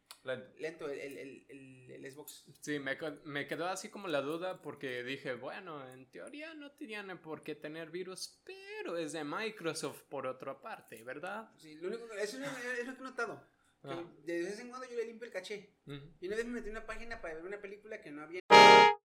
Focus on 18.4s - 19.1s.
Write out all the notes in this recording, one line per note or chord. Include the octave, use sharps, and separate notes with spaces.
C3 D#3 G3 A#3 G#4 A#4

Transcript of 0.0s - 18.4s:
Lento. lento el, el, el, el- Xbox. Sí, me, me quedó así como la duda porque dije, bueno, en teoría no tiene por qué tener virus, pero es de Microsoft por otra parte, ¿verdad? Sí, lo único, eso es lo, que he notado. Que Ah. de vez en cuando yo le limpio el caché. Ujú. Y una vez me metí en una página para ver una película que no había